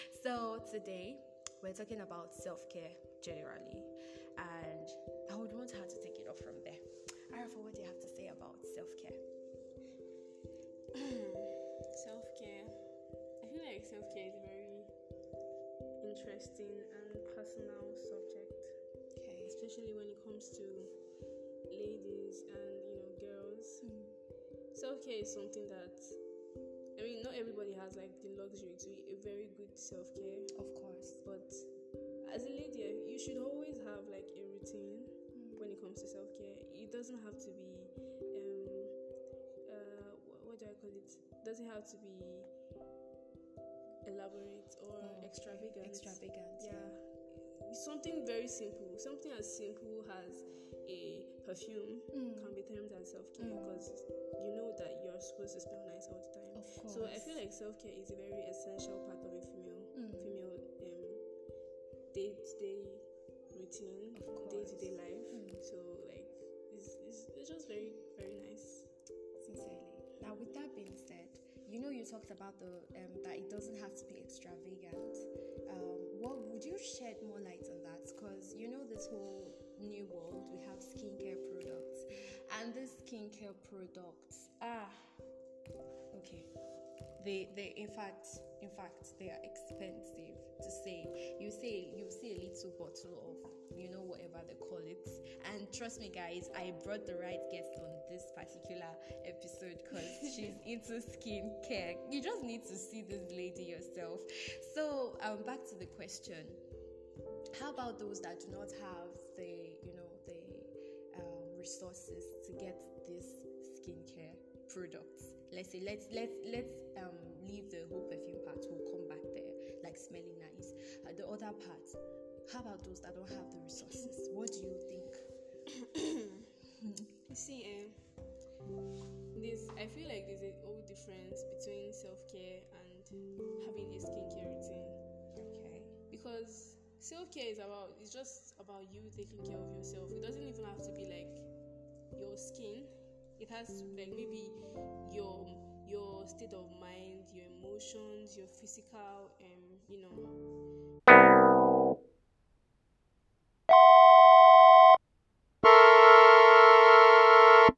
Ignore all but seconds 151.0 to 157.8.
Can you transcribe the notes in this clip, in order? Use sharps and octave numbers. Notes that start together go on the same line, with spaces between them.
C2 B3
E5 F#5 C6
A4 A#4 E5 C6 C#6 F6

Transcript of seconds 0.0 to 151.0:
So today we're talking about self care generally, and I would want her to take it off from there. Arafa, what do you have to say about self care? Self self care is a very interesting and personal subject, Okay. especially when it comes to ladies and you know girls. Self care is something that I mean, not everybody has like the luxury to be a very good self care, Of course. but as a lady, you should always have like a routine when it comes to self care. It doesn't have to be, um, uh, wh- what do I call it? Doesn't have to be elaborate or Oh, extravagant. Extravagant. Yeah. It's something very simple. Something as simple as a perfume Mm. can be termed as self care Mm. because you know that you're supposed to smell nice all the time. Of course. So I feel like self care is a very essential part of a female Mm. female um, day to day routine, day to day life. Mm. So like it's, it's, it's just very very nice. Sincerely. Now, with that being said, you know you talked about the um, that it doesn't have to be extravagant. Um, what would you shed more light on that? Because you know this whole new world, we have skincare products, and these skincare products, ah, okay, they they in fact in fact they are expensive to say. You say you see a little bottle of you know whatever they call it, and trust me, guys, I brought the right guest on this particular episode because she's into skincare. You just need to see this lady yourself. So um, back to the question how about those that do not have the you know the um, resources to get this skincare products let's say let's let's let's um leave the whole perfume part we'll come back there like smelling nice uh, the other part how about those that don't have the resources what do you think You see, eh, this I feel like there's a whole difference between self care and having a skincare routine. Okay. Because self care is about it's just about you taking care of yourself. It doesn't even have to be like your skin. It has to like maybe your your state of mind, your emotions, your physical, um, you know.